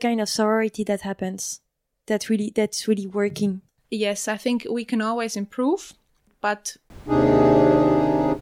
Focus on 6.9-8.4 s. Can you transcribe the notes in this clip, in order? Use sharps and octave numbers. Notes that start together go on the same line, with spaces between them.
D#2 C3 D4 D#4 G#4